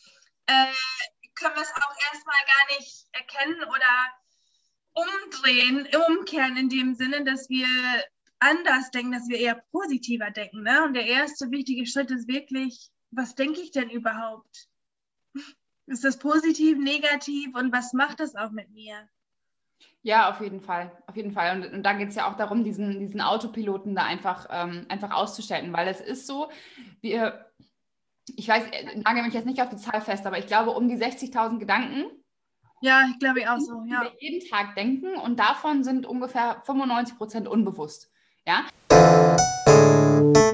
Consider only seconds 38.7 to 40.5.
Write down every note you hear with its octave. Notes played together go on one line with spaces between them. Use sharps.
F2 D3 E3
F#5
A2 D3 G#3
A3